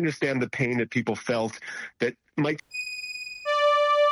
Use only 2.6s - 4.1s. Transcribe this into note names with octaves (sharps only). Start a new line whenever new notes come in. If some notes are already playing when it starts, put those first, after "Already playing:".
D#7
D5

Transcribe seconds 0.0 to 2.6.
understand the pain that people felt that might